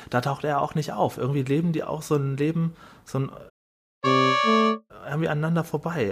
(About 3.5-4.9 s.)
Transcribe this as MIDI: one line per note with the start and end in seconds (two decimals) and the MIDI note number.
4.05 4.30 48
4.05 4.70 73
4.05 4.70 74
4.46 4.72 57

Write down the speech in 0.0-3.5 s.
Da taucht er auch nicht auf. Irgendwie leben die auch so ein Leben, so ein,